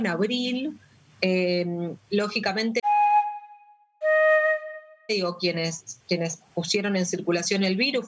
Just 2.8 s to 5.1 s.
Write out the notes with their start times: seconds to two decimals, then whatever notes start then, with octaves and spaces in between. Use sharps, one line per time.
2.84 G#5
4.02 D#5